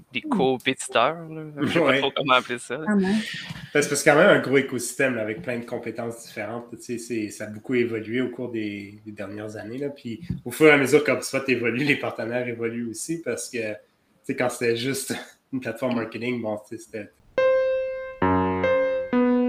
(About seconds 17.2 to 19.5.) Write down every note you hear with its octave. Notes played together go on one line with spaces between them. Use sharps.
C5
F#2
C5
B3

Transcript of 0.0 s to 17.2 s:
des compétiteurs. Je sais ouais. pas trop comment appeler ça. Ah, parce que c'est quand même un gros écosystème là, avec plein de compétences différentes. Tu sais, ça a beaucoup évolué au cours des, des, dernières années. Là. Puis au fur et à mesure qu'HubSpot évolue, les partenaires évoluent aussi parce que quand c'était juste une plateforme marketing, bon, c'était